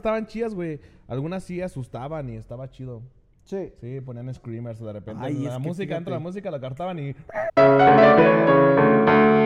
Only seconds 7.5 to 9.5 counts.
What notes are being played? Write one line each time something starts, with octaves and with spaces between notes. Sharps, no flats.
C#3 E5
F#5
D2
E5
D5
E3 B4
C#5
C#3 C#5
D2
D2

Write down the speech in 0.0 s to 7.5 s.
Estaban chidas, güey. Algunas sí asustaban y estaba chido. Sí. Sí, ponían screamers de repente. Ay, la música, dentro de la música la cartaban y...